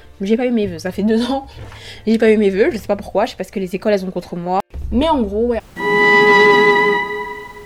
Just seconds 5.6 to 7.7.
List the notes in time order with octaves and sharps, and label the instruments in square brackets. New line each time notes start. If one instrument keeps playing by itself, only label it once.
[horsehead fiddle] G#4 B5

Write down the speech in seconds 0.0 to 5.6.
Mais j'ai pas eu mes vœux, ça fait deux ans. j'ai pas eu mes vœux, je sais pas pourquoi, je sais que les écoles elles ont contre moi. Mais en gros, ouais,